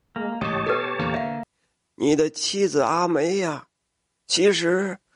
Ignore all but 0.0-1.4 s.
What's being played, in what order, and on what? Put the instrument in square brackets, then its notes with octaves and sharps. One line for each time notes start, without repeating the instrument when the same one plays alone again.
[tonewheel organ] G#3 [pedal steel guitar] A#3
[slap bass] A1 G#2 C#3 [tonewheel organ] G4 C#5 A5 [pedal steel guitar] D#5
[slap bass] B2 [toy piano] A4 B4
[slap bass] E2 A#2 D3 [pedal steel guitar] A#3
[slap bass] D3 [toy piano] E5 F5